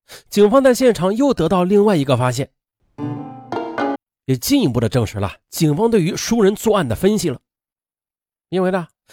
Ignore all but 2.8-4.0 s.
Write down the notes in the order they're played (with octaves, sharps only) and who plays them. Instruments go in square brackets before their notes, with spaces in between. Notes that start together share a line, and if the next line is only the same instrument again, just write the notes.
[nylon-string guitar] B2 D3
C4
[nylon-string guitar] E4 [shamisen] F4 A#4
[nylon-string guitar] C#4 [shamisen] D4 F4 G#4